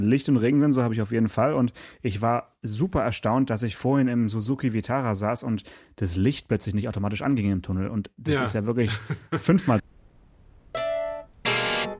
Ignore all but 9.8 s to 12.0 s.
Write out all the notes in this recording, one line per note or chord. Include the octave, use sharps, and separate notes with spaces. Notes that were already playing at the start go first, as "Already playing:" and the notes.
D4 E5
B2 G3 G#3 A#3 A4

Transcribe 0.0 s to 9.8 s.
Licht- und Regensensor habe ich auf jeden Fall. Und ich war super erstaunt, dass ich vorhin im Suzuki Vitara saß und das Licht plötzlich nicht automatisch anging im Tunnel. Und das ja. ist ja wirklich fünfmal